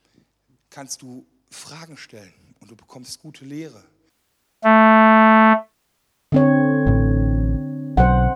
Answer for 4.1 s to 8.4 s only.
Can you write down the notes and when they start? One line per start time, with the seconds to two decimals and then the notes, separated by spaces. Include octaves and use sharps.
4.64 A3
6.32 D3 C4 C#5
6.87 A1 A2
7.97 B1 B2 F#3 C5 F#5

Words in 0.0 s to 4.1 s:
kannst du Fragen stellen und du bekommst gute Lehre.